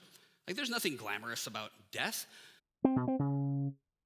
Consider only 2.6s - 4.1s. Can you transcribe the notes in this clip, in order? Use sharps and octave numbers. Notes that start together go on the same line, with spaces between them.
C4
B2
C4
C#3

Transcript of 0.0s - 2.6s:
Like there's nothing glamorous about death.